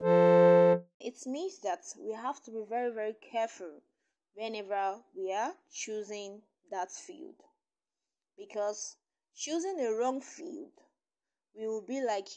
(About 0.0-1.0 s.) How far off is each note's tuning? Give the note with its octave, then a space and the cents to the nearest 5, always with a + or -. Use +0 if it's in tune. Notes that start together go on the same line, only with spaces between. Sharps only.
F3 +0 A4 +5 C5 +0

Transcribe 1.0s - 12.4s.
it means that we have to be very, very careful whenever we are choosing that field. Because choosing the wrong field we will be like